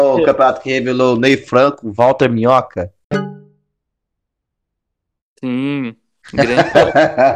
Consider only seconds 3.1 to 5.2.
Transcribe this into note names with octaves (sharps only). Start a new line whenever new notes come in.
D3 G3 G#4 F#6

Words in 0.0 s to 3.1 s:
o campeonato que revelou Ney Franco, Walter Minhoca.